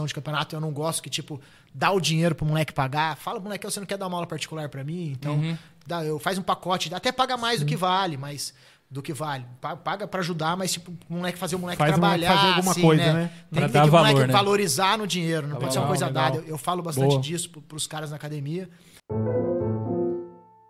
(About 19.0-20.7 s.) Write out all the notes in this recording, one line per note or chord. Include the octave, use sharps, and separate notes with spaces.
A2 A4
B4
F3 B3
C5
A2 A4
F3 B3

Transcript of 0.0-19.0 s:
de campeonato, eu não gosto que, tipo, dá o dinheiro pro moleque pagar. Fala, moleque, você não quer dar uma aula particular pra mim? Então, Uhum. dá, eu faz um pacote, até paga mais do que vale, mas do que vale. Pa- Paga pra ajudar, mas tipo, o moleque fazer o moleque Faz o moleque trabalhar, fazer alguma assim, coisa, né? né? Tem, Pra tem dar que o moleque valor, né? valorizar no dinheiro, não pode ser uma coisa legal. dada. Eu, eu falo bastante Boa. disso pro- pros caras na academia.